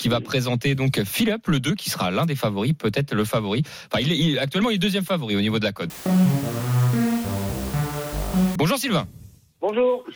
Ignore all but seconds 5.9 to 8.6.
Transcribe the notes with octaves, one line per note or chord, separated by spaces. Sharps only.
F#3
C#3
A#2
B2
A#3
G2
C2
D3
G1
F#3